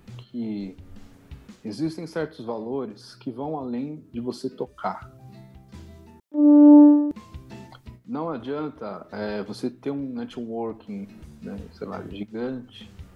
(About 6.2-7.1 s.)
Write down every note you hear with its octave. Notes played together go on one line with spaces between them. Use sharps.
D4